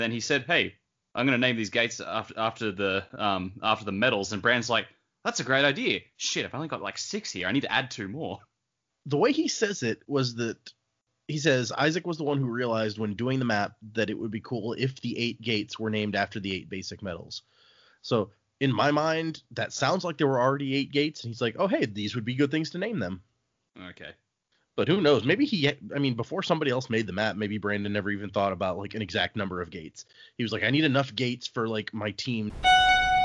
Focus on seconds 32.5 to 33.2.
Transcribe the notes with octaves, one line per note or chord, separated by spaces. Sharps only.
F#5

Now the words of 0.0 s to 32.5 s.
then he said, "Hey, I'm going to name these gates after after the um after the metals." And Brand's like, "That's a great idea. Shit, I've only got like six here. I need to add two more." The way he says it was that he says Isaac was the one who realized when doing the map that it would be cool if the eight gates were named after the eight basic metals. So in my mind, that sounds like there were already eight gates, and he's like, "Oh, hey, these would be good things to name them." Okay. But who knows? Maybe he, I mean, before somebody else made the map, maybe Brandon never even thought about like an exact number of gates. He was like, I need enough gates for like my team